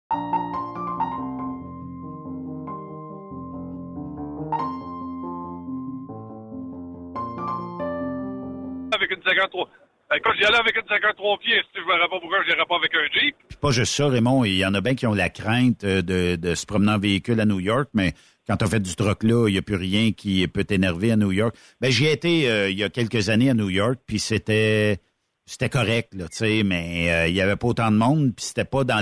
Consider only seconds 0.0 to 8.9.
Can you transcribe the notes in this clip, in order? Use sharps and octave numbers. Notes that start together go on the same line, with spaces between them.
A#1 A#5
F3 A#5
A#1 C6
F3 D6
C6
C2 A#5
C6
C2
F2 C6
F1
F1
D#3
F2
D#3
G3 C6
D#3
G3
F1
F1
F1
D2
D2
D#3
A#5
F2 C6
F2
F2
F3
F2
C3
A1
A2
A2
F2
F2
F2
A#2 C6
F3 D6
C6
F3
F2 D5
C3
G3
F2
F2